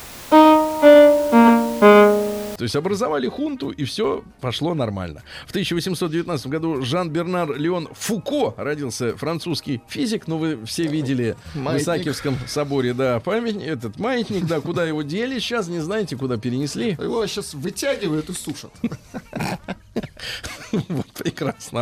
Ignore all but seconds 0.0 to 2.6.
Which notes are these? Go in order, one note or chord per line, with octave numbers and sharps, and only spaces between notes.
D#4
D4
A#3
G#3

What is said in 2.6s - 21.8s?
То есть образовали хунту, и все пошло нормально. В 1819 году Жан-Бернар Леон Фуко родился, французский физик. Ну, вы все видели в Маятник. Исаакиевском соборе, да, памятник, этот маятник, да, куда его дели, сейчас не знаете, куда перенесли. Его сейчас вытягивают и сушат. Вот, прекрасно.